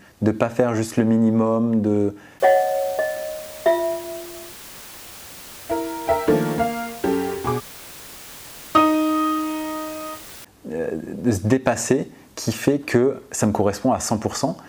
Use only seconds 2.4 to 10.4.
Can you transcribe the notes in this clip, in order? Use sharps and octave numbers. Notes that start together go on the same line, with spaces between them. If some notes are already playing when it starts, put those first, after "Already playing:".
C#5 D#5 F#5
D#5
F4 E5
E4 A#4
A#4 E5 G5
D#3 F3 A3 A#3 D4
A#3 F5
F#2 G4 A4
B2 G#4 D6
D#4 D#6